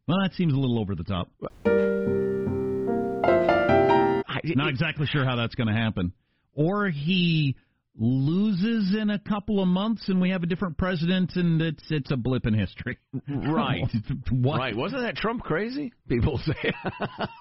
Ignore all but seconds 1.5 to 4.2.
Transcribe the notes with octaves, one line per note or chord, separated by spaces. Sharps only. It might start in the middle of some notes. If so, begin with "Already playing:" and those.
G3 A#4 D5
C3
C3
A#3
F5
F3 C5 E5
D5 F5
C3 E5 G5
G5 A#5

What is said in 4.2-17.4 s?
Not exactly sure how that's going to happen. Or he loses in a couple of months and we have a different president and it's it's a blip in history. Right. Right. Wasn't that Trump crazy? People say.